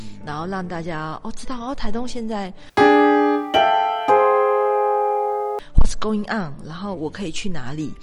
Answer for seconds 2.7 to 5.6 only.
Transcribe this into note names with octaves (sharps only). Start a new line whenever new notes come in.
D4 G4 G#4
A4 E5 F5 G5 F#7
G#4 C5